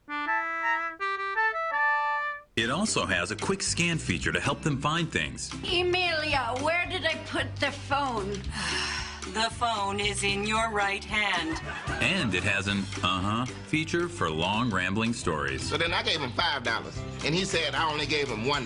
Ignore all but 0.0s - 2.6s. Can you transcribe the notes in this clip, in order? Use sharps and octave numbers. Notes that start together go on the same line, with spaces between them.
D4
E4 A5
A#5
G4
G4
A4 A5
E5
D5 A5